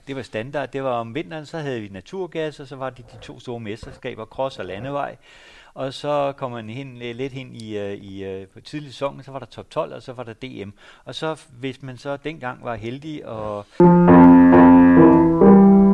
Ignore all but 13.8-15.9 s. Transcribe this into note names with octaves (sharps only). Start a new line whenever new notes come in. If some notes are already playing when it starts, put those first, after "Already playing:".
Already playing: F3
F2
F2
E3
G3